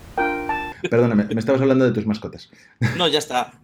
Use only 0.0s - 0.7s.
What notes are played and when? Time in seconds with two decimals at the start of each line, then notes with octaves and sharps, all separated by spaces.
0.18 D4 F4 A#4 G5
0.49 A5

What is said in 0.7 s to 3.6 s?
perdóname, me estabas hablando de tus mascotas. No, ya está.